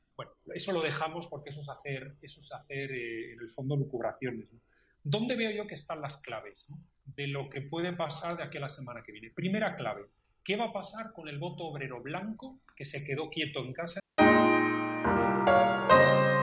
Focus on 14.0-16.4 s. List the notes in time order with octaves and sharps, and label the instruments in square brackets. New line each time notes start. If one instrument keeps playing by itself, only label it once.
[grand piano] A#2 G#3 D#4 G#4 [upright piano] D#5 G5
[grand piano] C2 A#2 G3 A#3 F4
[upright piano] C#5 F5
[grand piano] C#3 G3 C4 [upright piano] C5 D#5